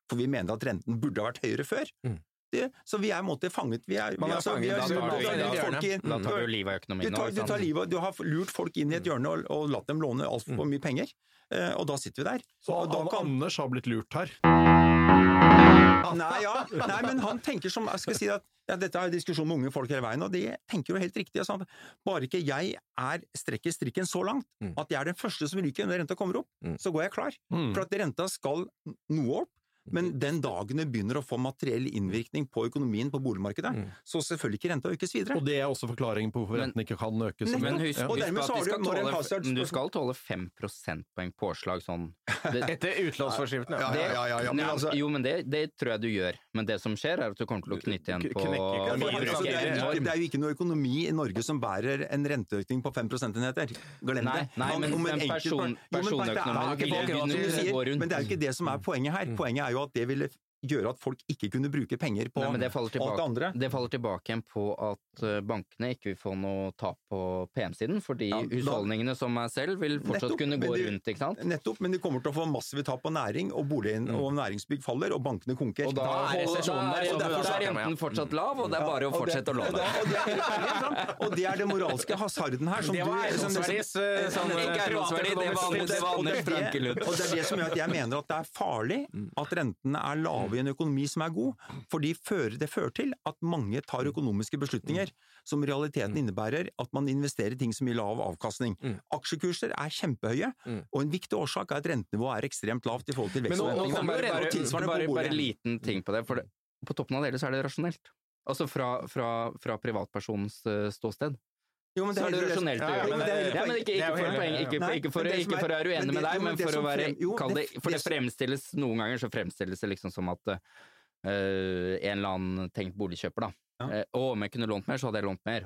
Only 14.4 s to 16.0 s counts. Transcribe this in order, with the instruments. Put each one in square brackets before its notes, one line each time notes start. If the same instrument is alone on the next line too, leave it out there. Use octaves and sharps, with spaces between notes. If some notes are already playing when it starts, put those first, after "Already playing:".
[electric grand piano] E2
E2
F#2
E2
F#2
E2
F#2